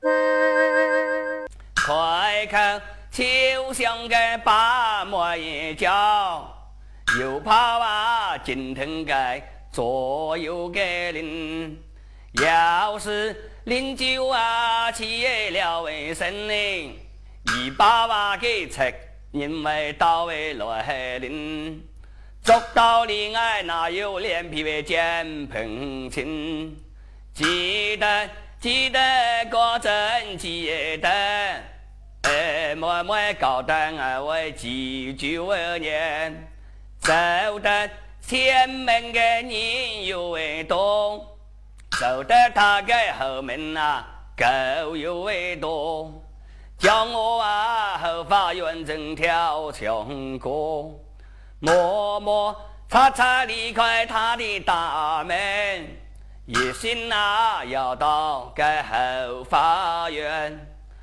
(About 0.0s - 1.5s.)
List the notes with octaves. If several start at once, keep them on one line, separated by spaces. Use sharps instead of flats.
D#4 C5 G6